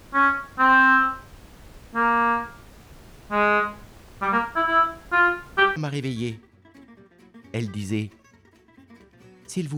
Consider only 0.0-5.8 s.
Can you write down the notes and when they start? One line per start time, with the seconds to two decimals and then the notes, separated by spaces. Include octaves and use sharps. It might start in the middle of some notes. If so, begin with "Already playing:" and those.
0.14 C#4
0.59 C4
1.95 A#3
3.32 G#3
4.22 G3
4.33 A#3
4.56 E4
4.67 E4
5.12 F4
5.58 G4